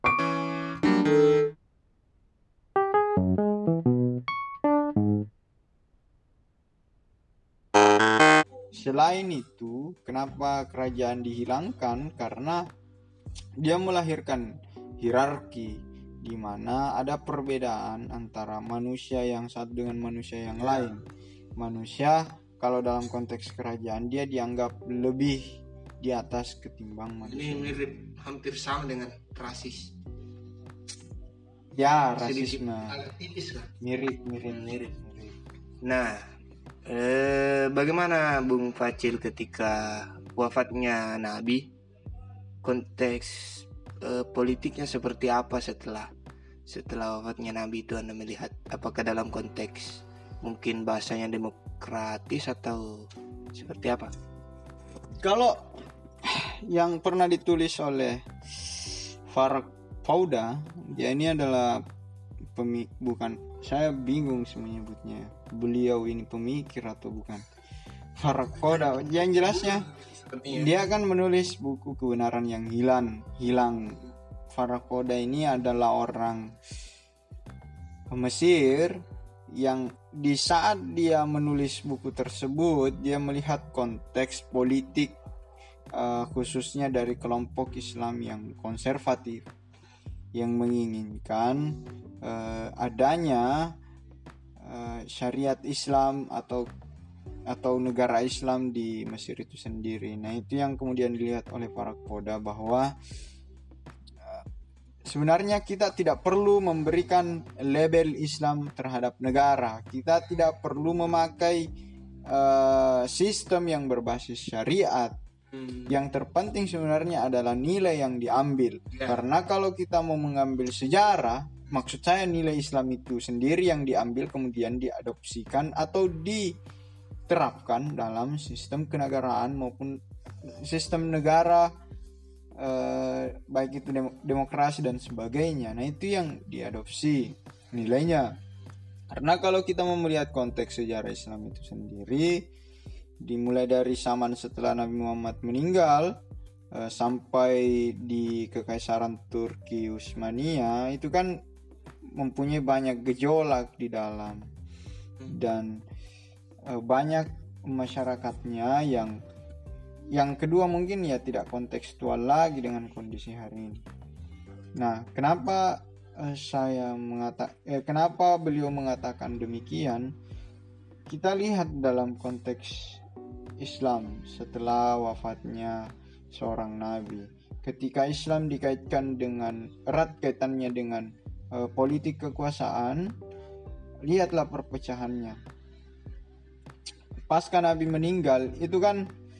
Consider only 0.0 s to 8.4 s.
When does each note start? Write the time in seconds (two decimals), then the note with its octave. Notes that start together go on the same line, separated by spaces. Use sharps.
0.04 C#6 D6 D7
0.19 E3 C#4
0.83 F#3 G3 A#3 D4
1.05 D#3 A4
2.76 G4
2.94 G#4
3.17 F#2
3.38 G#3
3.67 E3
3.86 B2
4.28 C#6
4.64 D4
4.96 G#2
7.74 G#2
7.99 A2
8.19 D#3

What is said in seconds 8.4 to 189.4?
Selain itu, kenapa kerajaan dihilangkan? Karena dia melahirkan hierarki di mana ada perbedaan antara manusia yang satu dengan manusia yang lain. Manusia kalau dalam konteks kerajaan dia dianggap lebih di atas ketimbang manusia. Ini mirip hampir sama dengan rasis. Ya, rasisme. Tipis lah. Mirip, mirip, mirip, mirip. Nah, eh, bagaimana Bung Facil ketika wafatnya Nabi? Konteks eh, politiknya seperti apa setelah setelah wafatnya Nabi itu Anda melihat apakah dalam konteks mungkin bahasanya demokratis atau seperti apa? Kalau yang pernah ditulis oleh Farag Fauda, ya ini adalah pemi bukan saya bingung menyebutnya. Beliau ini pemikir atau bukan? Farag Fauda, yang jelasnya dia akan menulis buku kebenaran yang hilang, hilang. Farag Fauda ini adalah orang Mesir yang di saat dia menulis buku tersebut dia melihat konteks politik uh, khususnya dari kelompok Islam yang konservatif yang menginginkan uh, adanya uh, syariat Islam atau atau negara Islam di Mesir itu sendiri. Nah, itu yang kemudian dilihat oleh para koda bahwa sebenarnya kita tidak perlu memberikan label Islam terhadap negara. Kita tidak perlu memakai uh, sistem yang berbasis syariat Hmm. Yang terpenting sebenarnya adalah nilai yang diambil. Yeah. Karena kalau kita mau mengambil sejarah, maksud saya nilai Islam itu sendiri yang diambil kemudian diadopsikan atau diterapkan dalam sistem kenegaraan maupun sistem negara eh, baik itu demokrasi dan sebagainya. Nah, itu yang diadopsi nilainya. Karena kalau kita mau melihat konteks sejarah Islam itu sendiri, dimulai dari zaman setelah Nabi Muhammad meninggal uh, sampai di kekaisaran Turki Utsmania itu kan mempunyai banyak gejolak di dalam dan uh, banyak masyarakatnya yang yang kedua mungkin ya tidak kontekstual lagi dengan kondisi hari ini. Nah, kenapa uh, saya mengatakan eh, kenapa beliau mengatakan demikian? Kita lihat dalam konteks Islam setelah wafatnya seorang nabi. Ketika Islam dikaitkan dengan erat kaitannya dengan uh, politik kekuasaan, lihatlah perpecahannya. Pasca Nabi meninggal, itu kan